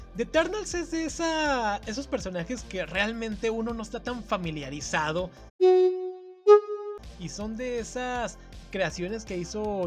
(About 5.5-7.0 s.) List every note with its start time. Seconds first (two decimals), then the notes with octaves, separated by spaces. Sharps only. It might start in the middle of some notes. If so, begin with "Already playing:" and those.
5.60 F#4
6.46 G#4